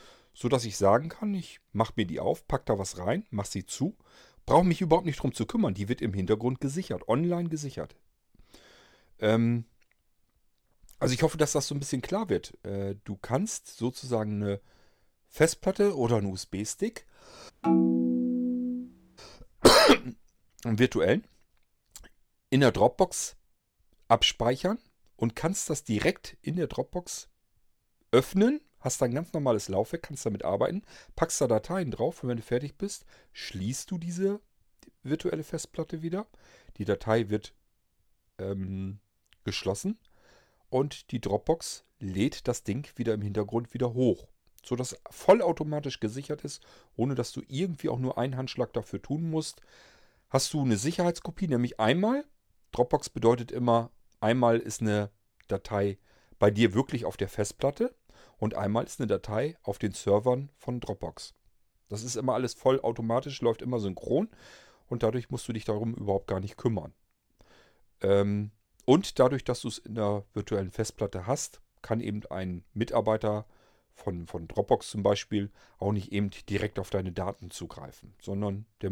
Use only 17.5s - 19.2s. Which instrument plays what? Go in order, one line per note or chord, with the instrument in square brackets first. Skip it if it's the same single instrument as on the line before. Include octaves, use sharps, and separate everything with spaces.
[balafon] F#3 E4 G#5 [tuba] B3